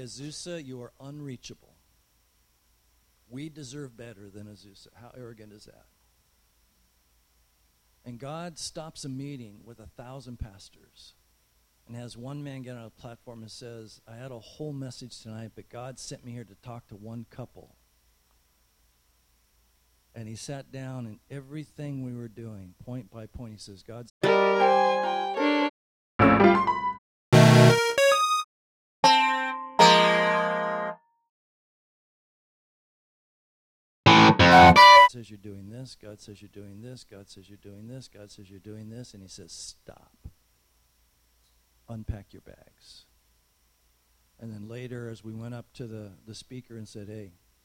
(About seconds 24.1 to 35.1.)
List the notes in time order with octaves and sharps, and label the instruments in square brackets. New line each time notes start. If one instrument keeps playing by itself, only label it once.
[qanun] G3 [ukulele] F#4 C5 [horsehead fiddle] A#4 D#5
[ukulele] G4 G5 [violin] C5 [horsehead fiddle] G#5
[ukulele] F4 A#5 [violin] G5
[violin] D4 C#5 [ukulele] A4 [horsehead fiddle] A#4
[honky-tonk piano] A#1 F2 A2 C#4 E6
G3 F4
C6
B5
[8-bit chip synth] B2 D#3 A3
A#4
C#5
D#6
[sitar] C4 [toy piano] A5
[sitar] F3 G#3 A#3 [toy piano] A#5
[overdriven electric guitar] A2 E3
F2
[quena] F#5
[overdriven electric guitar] D5 [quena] B5